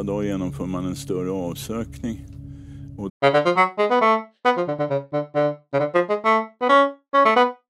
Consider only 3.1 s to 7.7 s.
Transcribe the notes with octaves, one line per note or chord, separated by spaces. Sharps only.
C#3
D3
F3
F#3
G#3
B3
A3
B3
F3
D3
D3
C#3
D3
D3
C#3
D3
F3
G#3
A3
B3
C#4
C#4
A3
B3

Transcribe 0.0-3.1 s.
dag genomför man en större avsökning och